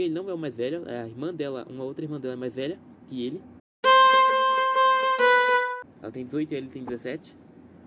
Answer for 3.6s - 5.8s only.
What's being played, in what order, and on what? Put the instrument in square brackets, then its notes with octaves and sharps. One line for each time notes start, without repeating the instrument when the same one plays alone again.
[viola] C5
C5
C5
B4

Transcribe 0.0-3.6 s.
Ele não é o mais velho, é a irmã dela, uma outra irmã dela é mais velha que ele.